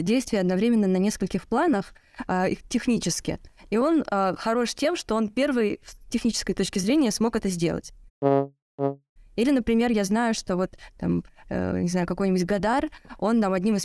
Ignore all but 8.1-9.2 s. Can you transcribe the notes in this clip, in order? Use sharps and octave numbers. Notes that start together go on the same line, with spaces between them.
C#3
C#3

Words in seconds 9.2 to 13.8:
Или, например, я знаю, что вот там, не знаю, какой-нибудь Гадар, он там одним из